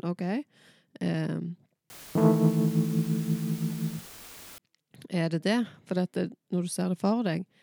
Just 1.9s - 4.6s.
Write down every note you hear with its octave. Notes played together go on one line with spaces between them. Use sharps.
D#3 E3 A3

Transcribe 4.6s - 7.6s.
er det det? For dette, når du ser det for deg,